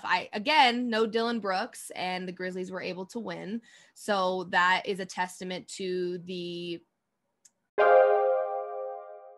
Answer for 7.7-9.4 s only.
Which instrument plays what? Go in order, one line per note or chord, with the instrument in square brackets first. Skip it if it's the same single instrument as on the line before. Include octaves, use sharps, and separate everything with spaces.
[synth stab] G#4 C5 D#5 F5 G5 D6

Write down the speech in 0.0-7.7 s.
I again, no Dillon Brooks, and the Grizzlies were able to win. So that is a testament to the